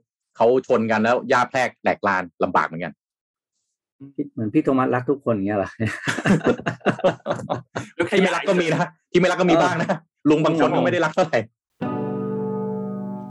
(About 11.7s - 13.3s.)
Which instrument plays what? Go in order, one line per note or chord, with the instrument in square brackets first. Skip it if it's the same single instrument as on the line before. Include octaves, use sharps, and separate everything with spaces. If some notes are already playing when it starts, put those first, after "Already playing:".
[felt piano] B2 D3 D#6 [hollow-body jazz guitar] G3 B3 [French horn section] A4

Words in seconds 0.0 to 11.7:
เขาชนกันแล้วยาแพรกแหลกลานลำบากเหมือนกันพี่เหมือนพี่โทมัสรักทุกคนอย่างเงี้ยเหรอแล้วขที่ไม่ยารัยกก็มีนะที่ไม่รักก็มีบ้างนะลุงบางคนก็ไม่ได้รักเท่าไหร่